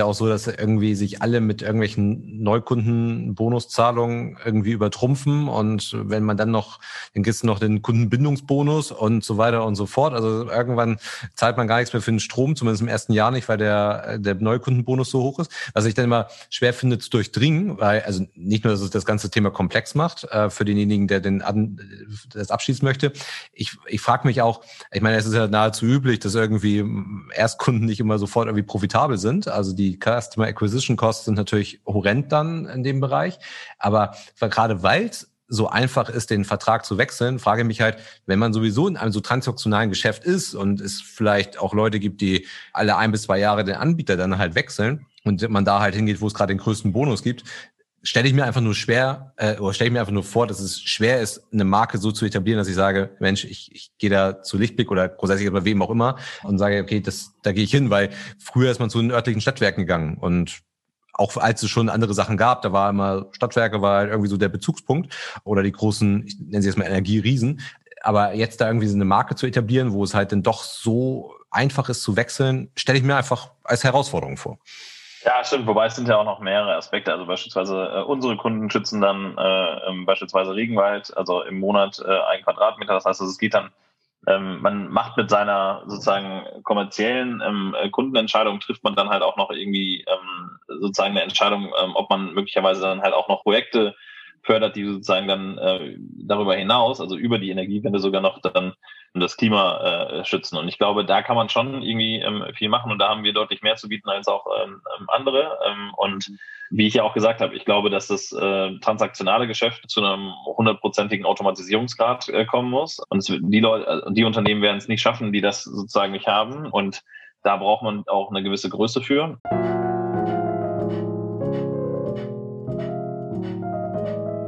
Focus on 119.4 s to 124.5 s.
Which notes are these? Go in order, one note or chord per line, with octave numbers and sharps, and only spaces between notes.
F5
A#2 F#3 E5
F#5
F#5
A2 F3 G#3 F#5
F5
E5
D#5
A2 F3 G#3 D5
C#3 F3 G#3 C#5
C5
B4
C#5
B2 G#3 D5
C3 F3 G#3 D#5
E5
F5
A2 F#3
F5
D#5
D#5
A2 E3 G#3 D#5
D5
E5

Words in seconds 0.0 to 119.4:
ja auch so, dass irgendwie sich alle mit irgendwelchen Neukundenbonuszahlungen irgendwie übertrumpfen. Und wenn man dann noch, dann gibt es noch den Kunden Kundenbindungsbonus und so weiter und so fort. Also irgendwann zahlt man gar nichts mehr für den Strom, zumindest im ersten Jahr nicht, weil der, der Neukundenbonus so hoch ist. Was ich dann immer schwer finde zu durchdringen, weil, also nicht nur, dass es das ganze Thema komplex macht, äh, für denjenigen, der den an, das abschließen möchte. Ich, ich frage mich auch, ich meine, es ist ja nahezu üblich, dass irgendwie Erstkunden nicht immer sofort irgendwie profitabel sind. Also die Customer Acquisition Costs sind natürlich horrend dann in dem Bereich. Aber gerade weil so einfach ist, den Vertrag zu wechseln, frage mich halt, wenn man sowieso in einem so transaktionalen Geschäft ist und es vielleicht auch Leute gibt, die alle ein bis zwei Jahre den Anbieter dann halt wechseln und man da halt hingeht, wo es gerade den größten Bonus gibt, stelle ich mir einfach nur schwer, äh, oder stelle ich mir einfach nur vor, dass es schwer ist, eine Marke so zu etablieren, dass ich sage, Mensch, ich, ich gehe da zu Lichtblick oder grundsätzlich bei wem auch immer und sage, okay, das, da gehe ich hin, weil früher ist man zu den örtlichen Stadtwerken gegangen und auch als es schon andere Sachen gab, da war immer Stadtwerke war halt irgendwie so der Bezugspunkt oder die großen, ich nenne sie jetzt mal Energieriesen. Aber jetzt da irgendwie so eine Marke zu etablieren, wo es halt dann doch so einfach ist zu wechseln, stelle ich mir einfach als Herausforderung vor. Ja, stimmt. Wobei es sind ja auch noch mehrere Aspekte. Also beispielsweise äh, unsere Kunden schützen dann äh, beispielsweise Regenwald, also im Monat äh, ein Quadratmeter. Das heißt, also es geht dann ähm, man macht mit seiner sozusagen kommerziellen ähm, Kundenentscheidung trifft man dann halt auch noch irgendwie ähm, sozusagen eine Entscheidung, ähm, ob man möglicherweise dann halt auch noch Projekte fördert, die sozusagen dann äh, darüber hinaus, also über die Energiewende sogar noch dann das Klima äh, schützen. Und ich glaube, da kann man schon irgendwie ähm, viel machen und da haben wir deutlich mehr zu bieten als auch ähm, ähm andere. Ähm, und wie ich ja auch gesagt habe, ich glaube, dass das äh, transaktionale Geschäft zu einem hundertprozentigen Automatisierungsgrad äh, kommen muss. Und die Leute, äh, die Unternehmen werden es nicht schaffen, die das sozusagen nicht haben. Und da braucht man auch eine gewisse Größe für,